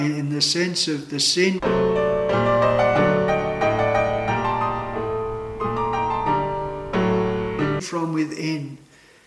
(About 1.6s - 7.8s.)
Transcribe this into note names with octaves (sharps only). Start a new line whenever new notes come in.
C3 F#3 A3 C5
D5
A#2 G3 C5
D5
C5 D#5
D5 F#5
D3 F#3 A3 D5 F#5
D#5 G5
A2 A3 D#5 G5
D5 F#5
D#5 G5
A#2 G3 G5 A#5
A5 C6
C6 D#6
A2 A3
A#2 A3 C6 D#6
A#5 D6
G5 A#5
A5 C6
D3 G3 A#5 D6
A2 F#3 A3
D3 G3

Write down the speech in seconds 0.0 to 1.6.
in the sense of the sin